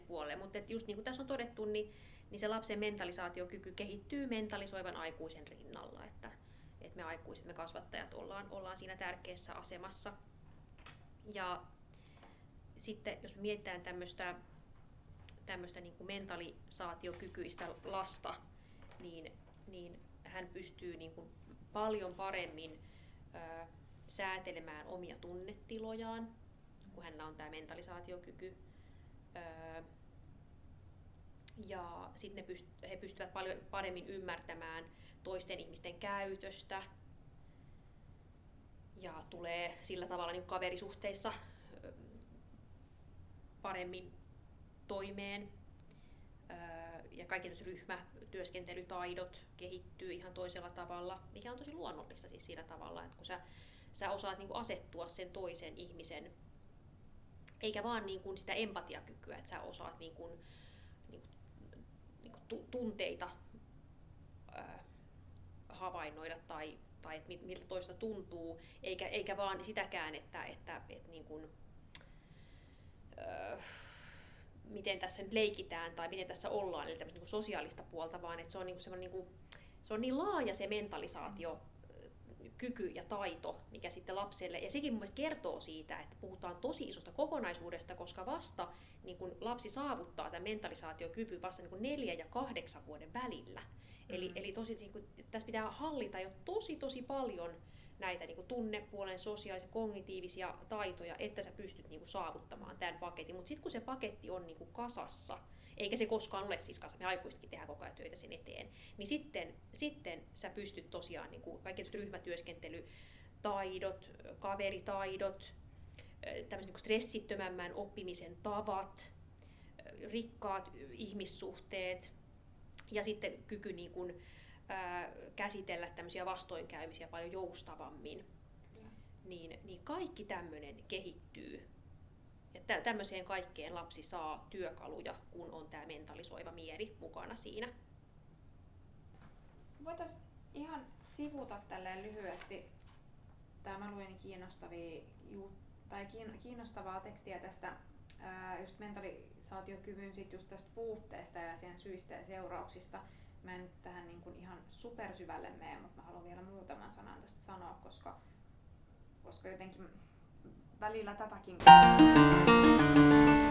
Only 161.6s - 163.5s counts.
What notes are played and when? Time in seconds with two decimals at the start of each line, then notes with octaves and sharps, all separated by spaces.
161.66 F3 G5 A#5
161.83 A#3
161.99 D#4
162.15 D3
162.31 F3
162.47 A#3
162.64 D#4
162.79 D3
162.96 D3
163.11 A3
163.27 D4